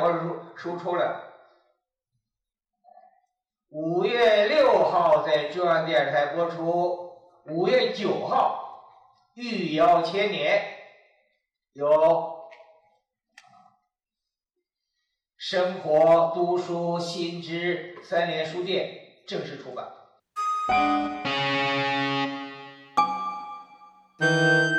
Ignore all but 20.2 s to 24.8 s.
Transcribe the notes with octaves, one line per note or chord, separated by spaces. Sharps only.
D#6
G#3 D4 F#5 D7
C#4 G#4
G#5 D6
D#3 E3 G6